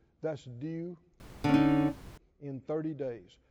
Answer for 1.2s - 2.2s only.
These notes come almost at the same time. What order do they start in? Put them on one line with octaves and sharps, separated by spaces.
D3 C#4 D#4